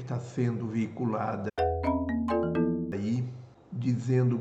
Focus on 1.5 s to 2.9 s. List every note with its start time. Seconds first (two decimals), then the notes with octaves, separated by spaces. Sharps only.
1.58 E2 G#4 B4 E5 F#5
1.83 C4 C#4 D#5 E5 A#5 B5
2.09 A#3
2.28 F4 A4 D5 G5 G#5 C6
2.43 E3
2.55 F3 B3 E4 A4